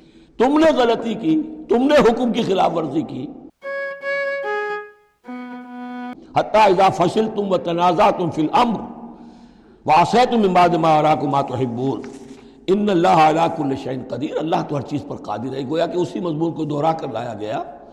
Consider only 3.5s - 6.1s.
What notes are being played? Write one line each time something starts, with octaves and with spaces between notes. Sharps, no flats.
C#5
C#5
G#4
B3
B3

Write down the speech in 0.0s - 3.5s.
تم نے غلطی کی، تم نے حکم کی خلاف ورزی کی۔